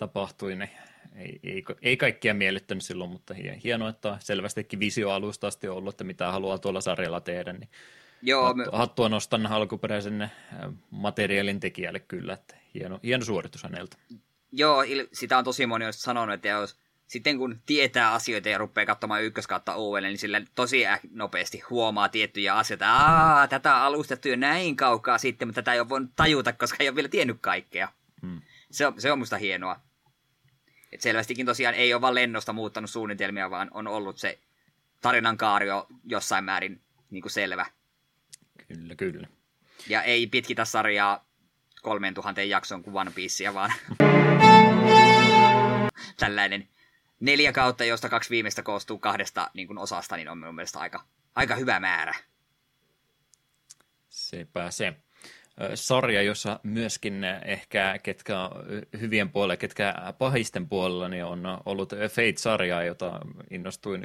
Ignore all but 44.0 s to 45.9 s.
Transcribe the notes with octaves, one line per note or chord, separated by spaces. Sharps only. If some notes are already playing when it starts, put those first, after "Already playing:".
Already playing: D3 F3 G#3
B2 F#3 A3 A4
A4
B2 G#3